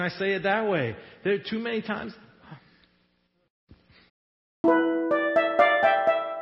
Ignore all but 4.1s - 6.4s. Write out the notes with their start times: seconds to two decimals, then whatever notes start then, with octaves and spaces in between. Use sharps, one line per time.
4.64 E4 B4
5.11 D5
5.36 E5
5.59 D5 F5
5.83 E5 G5
6.07 E5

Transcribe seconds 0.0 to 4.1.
I say it that way? There too many times.